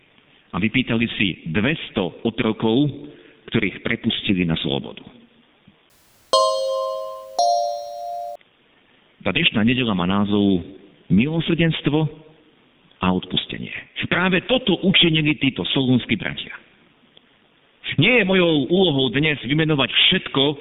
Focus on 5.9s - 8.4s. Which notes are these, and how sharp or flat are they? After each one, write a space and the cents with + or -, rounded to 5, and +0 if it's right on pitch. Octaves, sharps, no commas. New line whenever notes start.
C5 +30 D#5 +35 C6 +0
D5 -5 F5 +0